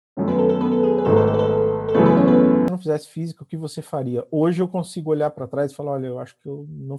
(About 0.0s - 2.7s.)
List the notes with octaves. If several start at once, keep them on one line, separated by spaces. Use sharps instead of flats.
F#2 D#3 A3 C#4
B3 B4
A4
A4
B3 B4
A4
G#4
B4
G#1 G#2 D#3 A3 D#4 A4
A4
A4
B4
A4
A4
F#2 C#3 E3 A3 B3 B4
B3 B4
C#4 C#5
B3 B4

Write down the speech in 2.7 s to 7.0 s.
não fizesse física, o que você faria? Hoje eu consigo olhar para trás e falar, olha, eu acho que eu não